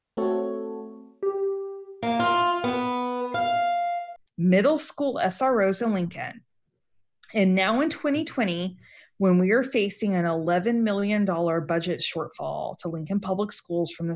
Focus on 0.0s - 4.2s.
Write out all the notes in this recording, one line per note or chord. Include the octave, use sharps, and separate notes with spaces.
A3 C4 F#4 A4 C#5
G4
A#3
F4
B3
F5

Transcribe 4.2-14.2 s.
middle school SROs in Lincoln. And now in 2020, when we are facing an $11 million budget shortfall to Lincoln Public Schools from the